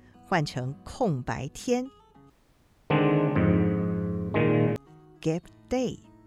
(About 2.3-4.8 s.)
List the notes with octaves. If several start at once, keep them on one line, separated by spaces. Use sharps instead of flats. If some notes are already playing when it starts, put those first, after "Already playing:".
D3 D#3 G#3 C4 D4
F2 G#2
A#2 D#3 G#3